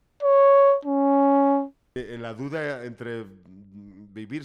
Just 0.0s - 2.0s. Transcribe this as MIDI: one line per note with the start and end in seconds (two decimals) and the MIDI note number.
0.23 0.76 73
0.85 1.65 61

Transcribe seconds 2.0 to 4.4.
en la duda entre vivir